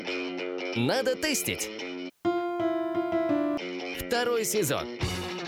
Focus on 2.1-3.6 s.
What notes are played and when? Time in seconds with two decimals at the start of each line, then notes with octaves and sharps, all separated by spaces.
2.25 F4
2.60 E4
2.95 F4
3.12 E4
3.29 D4